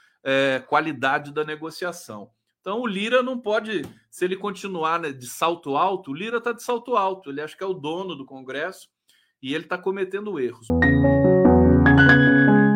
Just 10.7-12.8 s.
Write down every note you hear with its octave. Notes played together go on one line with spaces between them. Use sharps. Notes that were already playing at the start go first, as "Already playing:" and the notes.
Already playing: E2
C#3 A#6
C#4
F#3
E2
C#3
C#3 G#6
F#6
B3 G#6
C#3
G#3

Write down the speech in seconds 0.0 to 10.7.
é, qualidade da negociação. Então o Lira não pode, se ele continuar né, de salto alto, o Lira está de salto alto, ele acha que é o dono do Congresso e ele está cometendo erros.